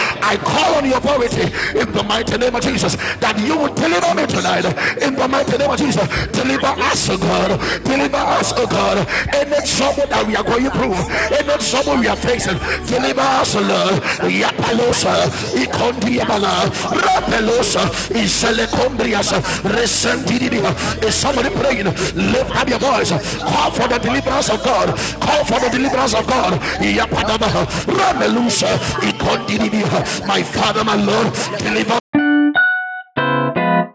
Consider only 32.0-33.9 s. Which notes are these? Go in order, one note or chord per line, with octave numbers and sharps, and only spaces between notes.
D4 F#5
F#5 F#6
C#3 B3 E4 C5
F3 G#3 B3 F4 B4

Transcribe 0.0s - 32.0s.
I call on your authority. In the mighty name of Jesus that you will deliver me tonight. In the mighty name of Jesus. Deliver us, oh God, deliver us, oh God. Any trouble that we are going through, any trouble we are facing, deliver us, Lord. Yapalosa, Ikondiabala, Rapelosa, Iselekombrias, Resentidia. Is somebody praying? Lift up your voice, call for the deliverance of God, call for the deliverance of God. Yapadaba, Ramelus, Yes, my Father, my Lord, deliver